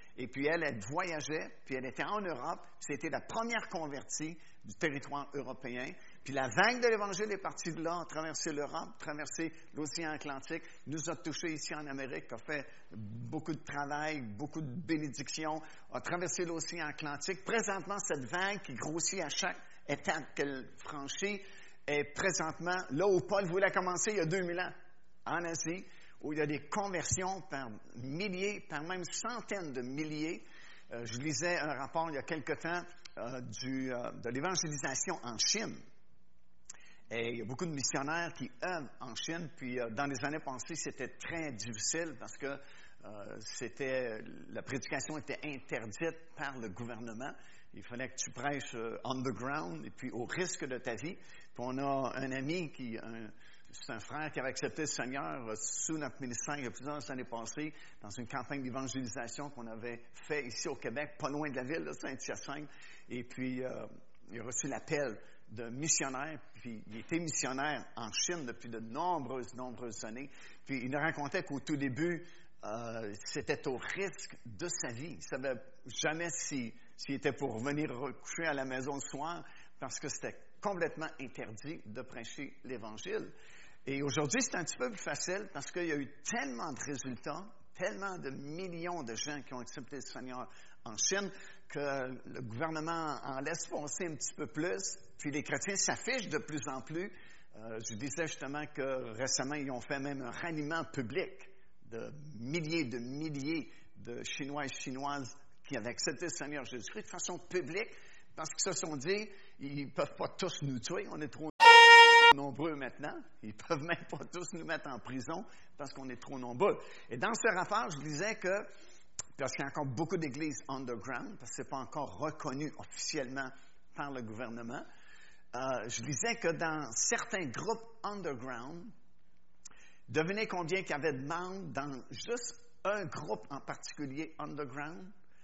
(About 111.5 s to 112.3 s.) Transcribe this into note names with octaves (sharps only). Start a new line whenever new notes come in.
A#4